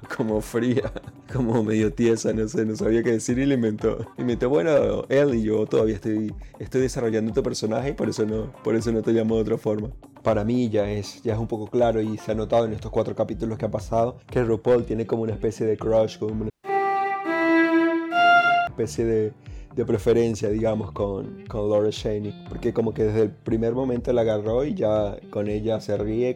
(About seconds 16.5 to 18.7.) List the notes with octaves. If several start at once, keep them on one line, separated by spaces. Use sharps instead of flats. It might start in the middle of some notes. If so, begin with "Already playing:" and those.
G4
E4
F5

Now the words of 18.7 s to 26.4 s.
especie de, preferencia, digamos, con, con Laura Cheney. Porque como que desde el primer momento la agarró y ya con ella se ríe,